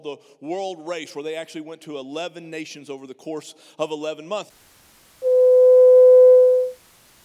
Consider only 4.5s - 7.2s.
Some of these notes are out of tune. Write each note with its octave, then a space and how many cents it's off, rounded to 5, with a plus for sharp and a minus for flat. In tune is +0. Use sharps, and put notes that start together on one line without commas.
B4 +40